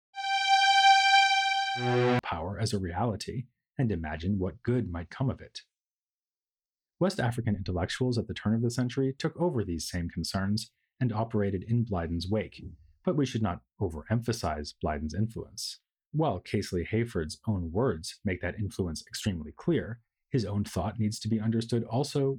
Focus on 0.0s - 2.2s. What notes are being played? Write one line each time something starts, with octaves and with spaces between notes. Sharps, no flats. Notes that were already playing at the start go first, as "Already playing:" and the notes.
G5
B2